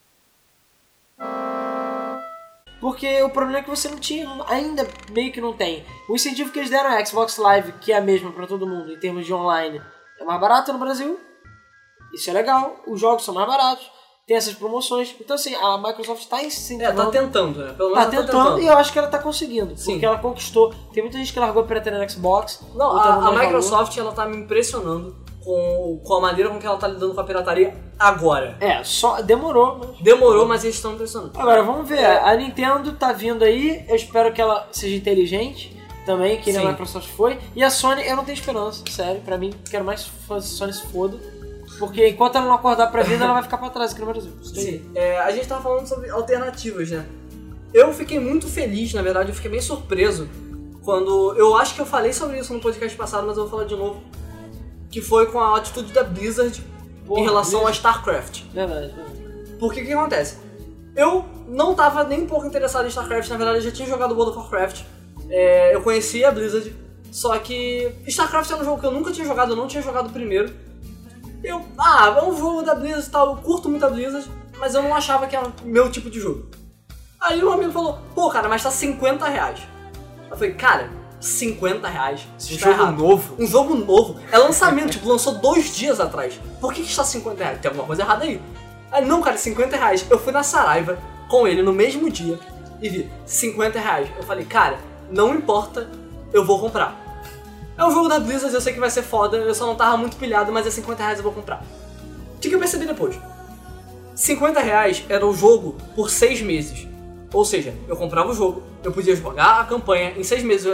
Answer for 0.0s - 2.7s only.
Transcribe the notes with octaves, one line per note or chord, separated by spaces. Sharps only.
G3 A3 A#3 C4 E5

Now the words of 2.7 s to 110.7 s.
Porque o problema é que você não tinha, ainda meio que não tem. O incentivo que eles deram à Xbox Live, que é a mesma pra todo mundo em termos de online, é mais barato no Brasil. Isso é legal, os jogos são mais baratos, tem essas promoções. Então, assim, a Microsoft tá É, incentivando. tá tentando, né? Pelo Tá menos tentando e eu acho que ela tá conseguindo. Sim. Porque ela conquistou. Tem muita gente que largou a pirataria no Xbox. Não, a, a dá valor. Microsoft, ela tá me impressionando com, com a maneira com que ela tá lidando com a pirataria agora. É, só demorou, mas. Demorou, mas eles estão impressionando. Agora, vamos ver. A Nintendo tá vindo aí. Eu espero que ela seja inteligente também, que nem a Microsoft foi. E a Sony, eu não tenho esperança, sério. Pra mim, quero mais que a Sony se foda. Porque enquanto ela não acordar pra vida, ela vai ficar pra trás aqui no Brasil. Sim, é, a gente tava falando sobre alternativas, né? Eu fiquei muito feliz, na verdade, eu fiquei bem surpreso quando. Eu acho que eu falei sobre isso no podcast passado, mas eu vou falar de novo. Que foi com a atitude da Blizzard Porra, em relação Blizzard. a StarCraft. Verdade, verdade. Porque o que acontece? Eu não tava nem um pouco interessado em StarCraft, na verdade eu já tinha jogado World of Warcraft. É, eu conhecia a Blizzard, só que StarCraft era um jogo que eu nunca tinha jogado, eu não tinha jogado primeiro. Eu, ah, é um jogo da Blizzard e tal, eu curto muito a Blizzard, mas eu não achava que era meu tipo de jogo. Aí um amigo falou, pô cara, mas tá 50 reais. Eu falei, cara, 50 reais? Isso tá jogo errado. novo. Um jogo novo. É lançamento, tipo, lançou dois dias atrás. Por que, que está 50 reais? Tem alguma coisa errada aí. Ah, não, cara, 50 reais. Eu fui na Saraiva com ele no mesmo dia e vi 50 reais. Eu falei, cara, não importa, eu vou comprar. É um jogo da Blizzard, eu sei que vai ser foda, eu só não tava muito pilhado, mas é 50 reais eu vou comprar. O que eu percebi depois? 50 reais era o jogo por 6 meses. Ou seja, eu comprava o jogo, eu podia jogar a campanha, em 6 meses eu